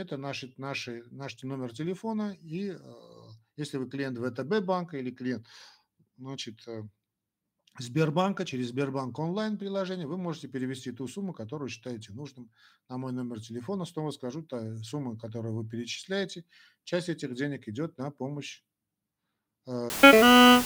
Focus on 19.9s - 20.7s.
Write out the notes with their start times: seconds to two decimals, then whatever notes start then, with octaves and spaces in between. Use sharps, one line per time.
20.03 C#4
20.12 A3
20.22 B3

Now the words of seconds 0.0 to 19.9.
это наши, наши, наш номер телефона. И э, если вы клиент ВТБ банка или клиент, значит, Сбербанка, через Сбербанк онлайн приложение вы можете перевести ту сумму, которую считаете нужным на мой номер телефона. Снова скажу, та сумма, которую вы перечисляете, часть этих денег идет на помощь э,